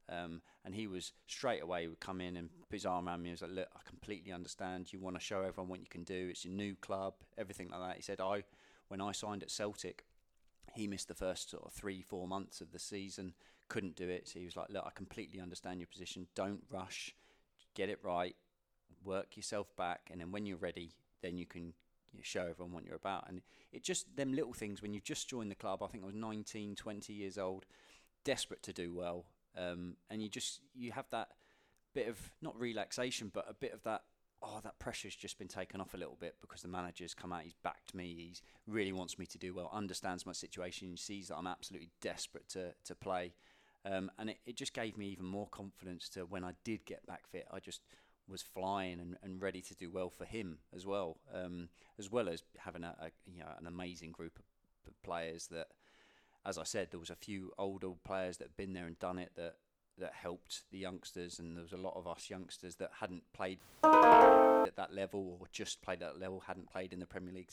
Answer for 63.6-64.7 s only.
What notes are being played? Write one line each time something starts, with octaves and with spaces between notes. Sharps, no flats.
D#4
B4
A#3
A3
C4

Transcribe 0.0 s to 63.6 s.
Um, and he was straight away would come in and put his arm around me. and was like, "Look, I completely understand. You want to show everyone what you can do. It's your new club, everything like that." He said, "I, when I signed at Celtic, he missed the first sort of three, four months of the season, couldn't do it. So he was like, Look, I completely understand your position. Don't rush, get it right, work yourself back, and then when you're ready, then you can you show everyone what you're about. And it just, them little things, when you've just joined the club, I think I was 19, 20 years old, desperate to do well. Um, and you just, you have that bit of, not relaxation, but a bit of that oh, that pressure's just been taken off a little bit because the manager's come out, he's backed me, he's really wants me to do well, understands my situation, sees that I'm absolutely desperate to, to play. Um, and it, it just gave me even more confidence to when I did get back fit, I just was flying and, and ready to do well for him as well, um, as well as having a, a you know an amazing group of, players that, as I said, there was a few older players that had been there and done it that that helped the youngsters, and there was a lot of us youngsters that hadn't played